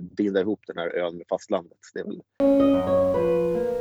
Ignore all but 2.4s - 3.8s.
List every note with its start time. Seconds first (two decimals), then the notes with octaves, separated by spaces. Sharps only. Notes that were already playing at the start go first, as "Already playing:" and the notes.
Already playing: C#4
2.60 D#5
2.73 F#2
2.87 C#5
3.14 F3 B4
3.55 A#3